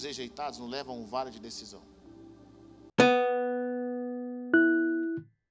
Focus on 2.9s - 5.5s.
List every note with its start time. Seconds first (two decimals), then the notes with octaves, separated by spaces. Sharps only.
3.00 B3
4.54 E4 F#6